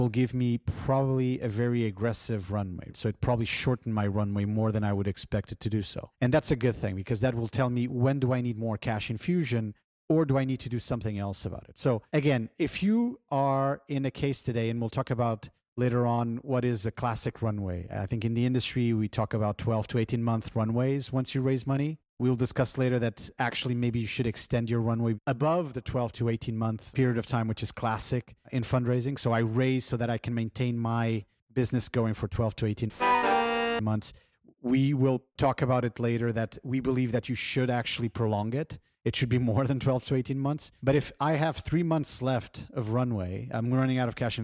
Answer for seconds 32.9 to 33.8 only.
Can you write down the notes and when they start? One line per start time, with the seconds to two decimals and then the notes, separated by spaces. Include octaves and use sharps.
33.01 E3 G3 B3 B5
33.15 A#5
33.23 D3 G3 A#3 G5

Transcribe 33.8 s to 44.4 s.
months. We will talk about it later that we believe that you should actually prolong it it should be more than 12 to 18 months. But if I have three months left of runway, I'm running out of cash in